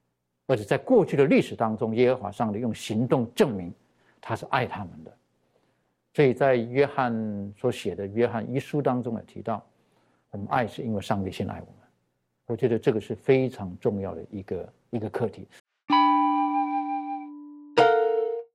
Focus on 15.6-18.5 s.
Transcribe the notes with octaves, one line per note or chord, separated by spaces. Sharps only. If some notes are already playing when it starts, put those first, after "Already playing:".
D4 G5 B5
A4 A#4 F5 F#5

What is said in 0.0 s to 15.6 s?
而且在过去的历史当中，耶和华上帝用行动证明他是爱他们的。所以在约翰所写的《约翰一书》当中也提到，我们爱是因为上帝先爱我们。我觉得这个是非常重要的一个一个课题。